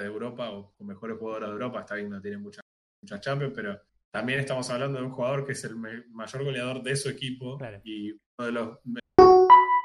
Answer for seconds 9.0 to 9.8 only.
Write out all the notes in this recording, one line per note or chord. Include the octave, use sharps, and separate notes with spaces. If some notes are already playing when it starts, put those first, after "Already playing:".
F#4
B5